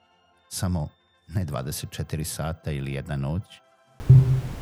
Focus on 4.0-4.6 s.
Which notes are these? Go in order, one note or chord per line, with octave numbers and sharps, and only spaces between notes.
C3